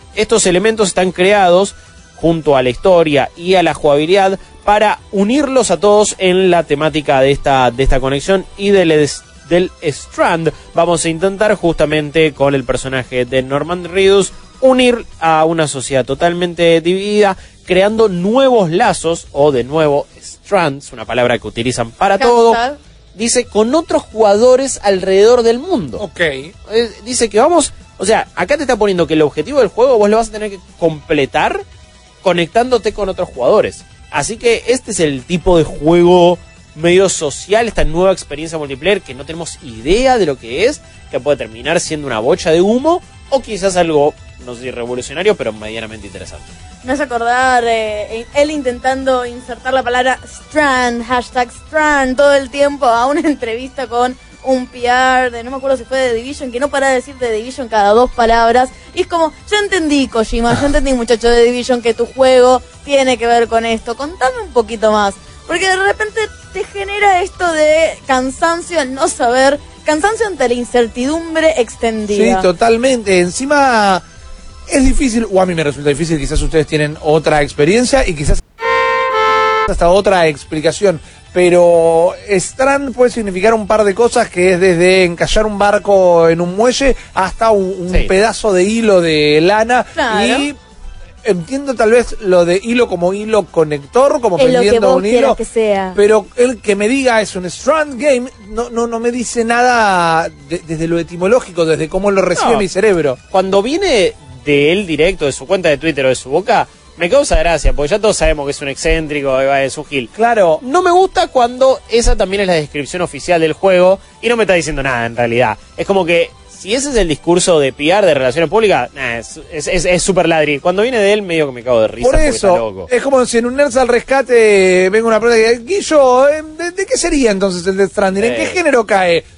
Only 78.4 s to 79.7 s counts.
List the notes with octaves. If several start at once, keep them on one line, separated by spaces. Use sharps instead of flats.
A#4 C5
A4 C5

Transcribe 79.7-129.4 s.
hasta otra explicación, pero Strand puede significar un par de cosas que es desde encallar un barco en un muelle hasta un, un Sí. pedazo de hilo de lana Claro. y entiendo tal vez lo de hilo como hilo conector, como es lo que prendiendo vos un hilo. que sea. Pero el que me diga es un Strand Game no, no, no me dice nada de- desde lo etimológico, desde cómo lo recibe No. mi cerebro. Cuando viene de él directo, de su cuenta de Twitter o de su boca, me causa gracia, porque ya todos sabemos que es un excéntrico, es un gil. Claro. No me gusta cuando esa también es la descripción oficial del juego y no me está diciendo nada en realidad. Es como que si ese es el discurso de PR, de relaciones públicas, nah, es es- es- es súper ladri. Cuando viene de él, medio que me cago de risa. Por porque está eso, loco. es como si en un Nerds al rescate venga una pregunta y diga, Guillo, eh, ¿de, de qué sería entonces el Death Stranding? ¿En Eh. qué género cae?